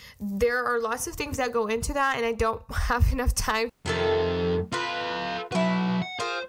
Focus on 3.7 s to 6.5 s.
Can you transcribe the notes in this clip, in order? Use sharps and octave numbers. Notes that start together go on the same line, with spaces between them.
F2 C3 D#3 A4
F4 A4 B4 F5
F#3 E4 F#4 B4
F#5
F4 G#4 A#4 C5